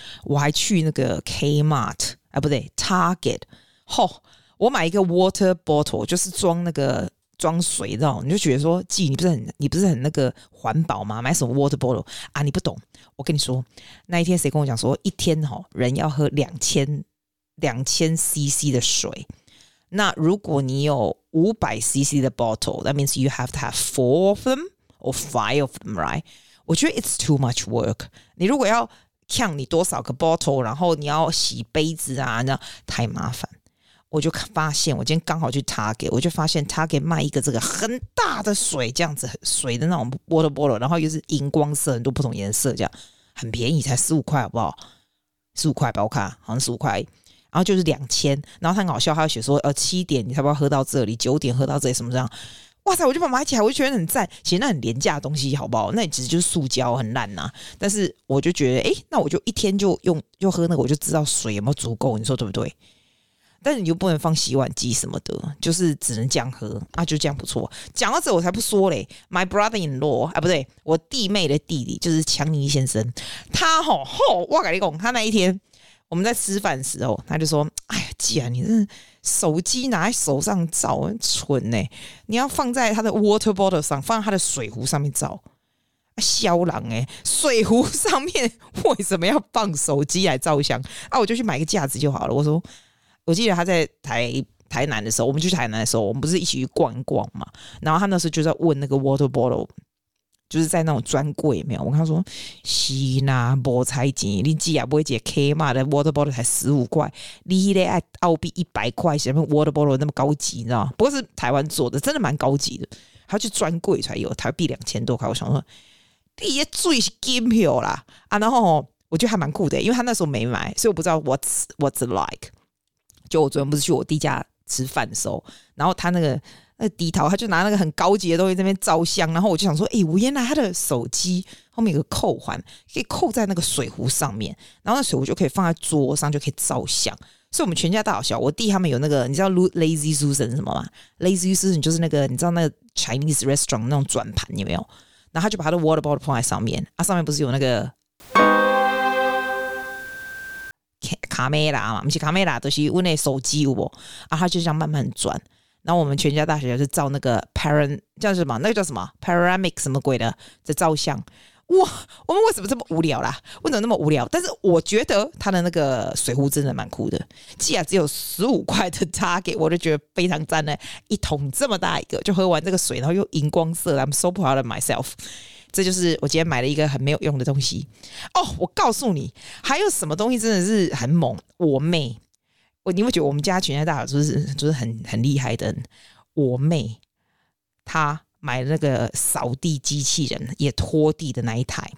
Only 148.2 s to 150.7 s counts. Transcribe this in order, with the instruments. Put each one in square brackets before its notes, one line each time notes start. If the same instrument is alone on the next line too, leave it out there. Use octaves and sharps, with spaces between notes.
[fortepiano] G#3 B3 D#4 [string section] C4 G4 C5 [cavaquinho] C#6 [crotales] G6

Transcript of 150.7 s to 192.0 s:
卡卡梅拉嘛？不是卡梅拉，都是我那手机有不？啊，他就这样慢慢转。然后我们全家大小是照那个 parent 叫什么？那个叫什么 paramic 什么鬼的在照相。哇，我们为什么这么无聊啦？为什么那么无聊？但是我觉得他的那个水壶真的蛮酷的，既然只有十五块的 Target，我就觉得非常赞呢。一桶这么大一个，就喝完这个水，然后又荧光色，I'm so proud of myself。这就是我今天买了一个很没有用的东西。哦，我告诉你，还有什么东西真的是很猛？我妹。我你会觉得我们家全家大小就是就是很很厉害的。我妹她买那个扫地机器人，也拖地的那一台。